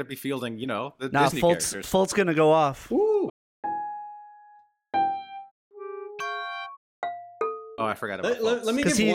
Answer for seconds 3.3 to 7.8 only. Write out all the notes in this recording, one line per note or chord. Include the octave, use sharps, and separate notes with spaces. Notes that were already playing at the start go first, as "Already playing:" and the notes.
G#5
G5
G4 G#4
F5 G5 C#6
F5
A4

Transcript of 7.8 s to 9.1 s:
I forgot about. Let, let- Fultz. let me because he